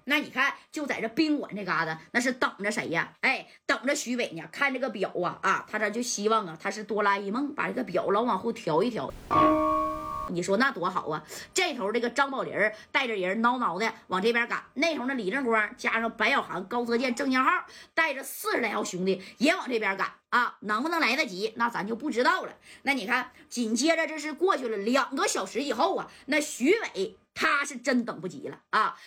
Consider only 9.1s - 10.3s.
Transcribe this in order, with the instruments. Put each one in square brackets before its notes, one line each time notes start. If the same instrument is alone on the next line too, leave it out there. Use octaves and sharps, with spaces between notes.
[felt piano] D#4 C#6 D6